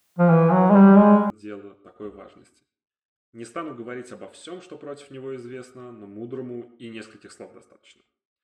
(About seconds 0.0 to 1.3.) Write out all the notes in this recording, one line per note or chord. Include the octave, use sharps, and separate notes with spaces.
F3
E3
F#3
G#3
G3
G#3